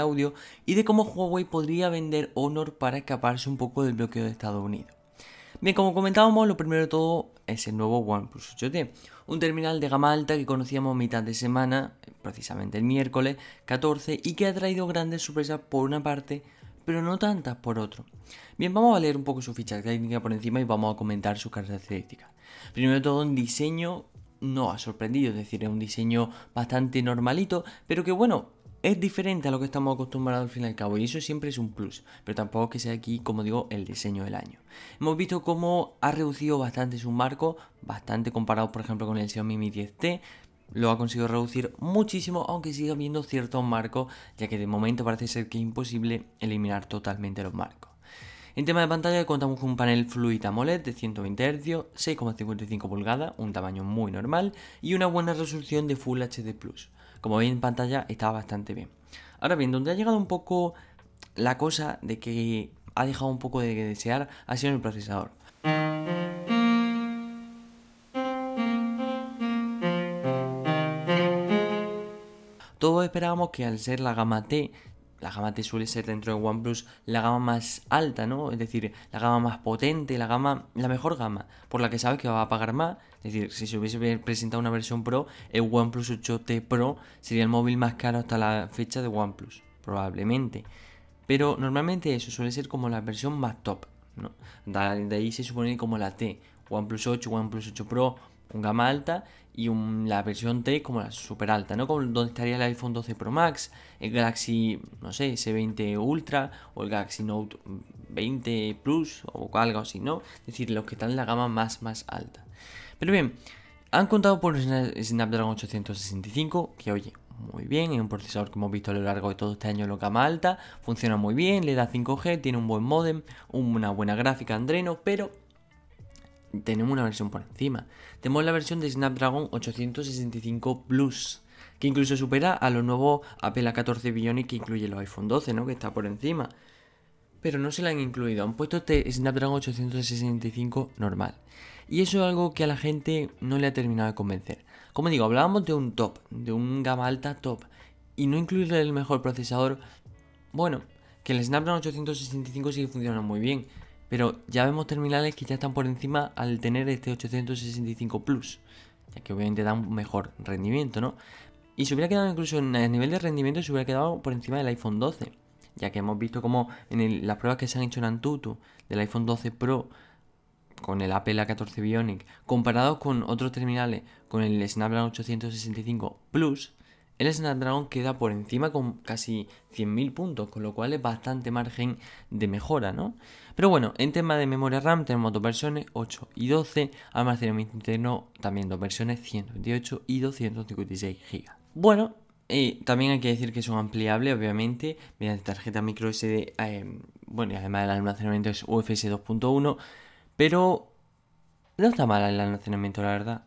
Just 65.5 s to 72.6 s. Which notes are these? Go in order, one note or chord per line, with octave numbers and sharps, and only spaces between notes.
D#3
F3
A#3
C4
A#3
C4
A#3
F3
C3
D#3
F3
G#3